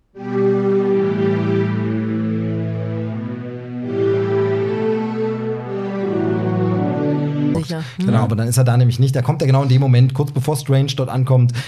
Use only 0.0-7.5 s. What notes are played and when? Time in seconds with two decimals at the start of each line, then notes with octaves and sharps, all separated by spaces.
0.13 B2 G3 G4
0.87 A2 E3
1.60 A2 E3
2.33 A2 E3
3.06 B2
3.80 A2 E3 G3 G4
4.52 B2 A3 A4
5.26 B2
5.63 G3 G4
5.99 A2 E3 F#3 F#4
6.72 B2 D3 D4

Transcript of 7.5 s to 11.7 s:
unsicher. Hm. Genau, aber dann ist er da nämlich nicht. Da kommt er genau in dem Moment, kurz bevor Strange dort ankommt